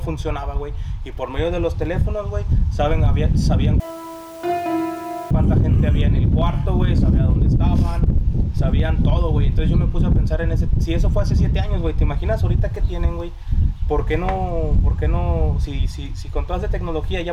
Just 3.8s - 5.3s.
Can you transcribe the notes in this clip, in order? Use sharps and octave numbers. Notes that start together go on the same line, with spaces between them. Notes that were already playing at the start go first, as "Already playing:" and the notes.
Already playing: E4
F4
E4